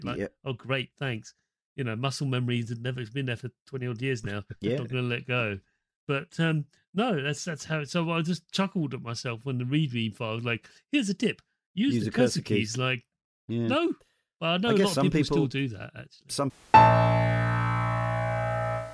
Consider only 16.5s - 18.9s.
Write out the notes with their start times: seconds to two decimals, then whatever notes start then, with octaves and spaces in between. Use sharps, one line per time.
16.74 A#1 A5